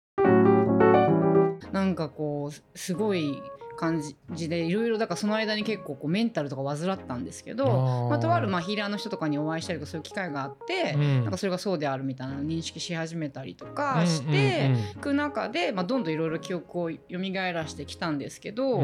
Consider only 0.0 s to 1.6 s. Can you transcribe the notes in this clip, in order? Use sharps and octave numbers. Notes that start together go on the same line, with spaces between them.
G4
A2 F#3 C#4 F#4
G4
A2 F#3 C#4
F#4 A4
D5 F#5
E3 G3 C#4
G4
G4